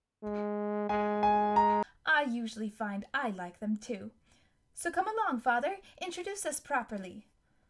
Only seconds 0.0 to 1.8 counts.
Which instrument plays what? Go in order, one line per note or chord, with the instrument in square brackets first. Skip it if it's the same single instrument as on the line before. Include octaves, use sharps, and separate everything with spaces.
[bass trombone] G#3
[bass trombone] G#3 [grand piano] G#5
[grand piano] G#5
A#5